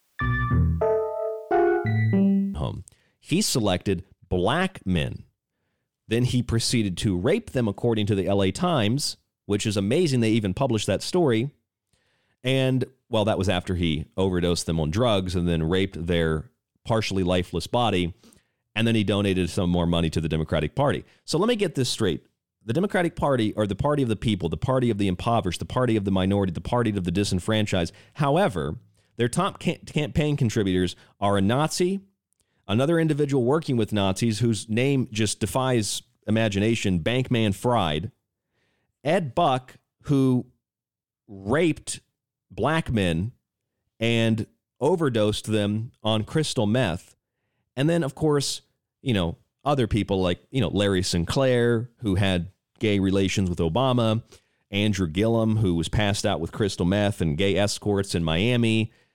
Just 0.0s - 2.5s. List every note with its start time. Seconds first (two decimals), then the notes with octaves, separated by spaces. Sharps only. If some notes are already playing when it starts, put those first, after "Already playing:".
0.19 A#1 B2 D6 A6
0.51 E2 B2
0.81 A4 D#5 E5
1.51 F4 G4 G#4 F5 F#5
1.85 A2 B6
2.13 G3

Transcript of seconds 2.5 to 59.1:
home. He selected black men. Then he proceeded to rape them, according to the LA Times, which is amazing. They even published that story. And, well, that was after he overdosed them on drugs and then raped their partially lifeless body. And then he donated some more money to the Democratic Party. So let me get this straight the Democratic Party are the party of the people, the party of the impoverished, the party of the minority, the party of the disenfranchised. However, their top campaign contributors are a Nazi, another individual working with Nazis whose name just defies imagination, Bankman Fried, Ed Buck, who raped black men and overdosed them on crystal meth. And then, of course, you know, other people like, you know, Larry Sinclair, who had gay relations with Obama, Andrew Gillum, who was passed out with crystal meth and gay escorts in Miami.